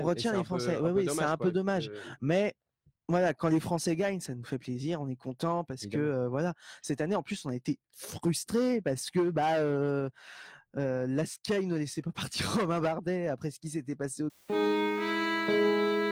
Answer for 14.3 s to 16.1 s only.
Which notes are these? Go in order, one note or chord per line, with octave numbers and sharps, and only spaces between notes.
G#3 D#4 G#4
E4
G#3 E4 G#4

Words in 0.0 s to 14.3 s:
On retient les Français. oui, oui, c'est un peu dommage. Mais voilà, quand les Français gagnent, ça nous fait plaisir, on est content parce que euh, voilà, cette année en plus on a été frustrés parce que bah euh, euh, la Sky ne laissait pas partir Romain Bardet après ce qui s'était passé au